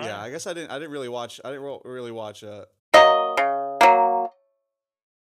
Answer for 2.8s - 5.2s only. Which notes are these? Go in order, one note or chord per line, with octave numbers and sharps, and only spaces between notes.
F#3 A#3 D#5
C#3
F#3 A#3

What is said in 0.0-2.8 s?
Yeah, I guess I didn't. I didn't really watch. I didn't really watch uh,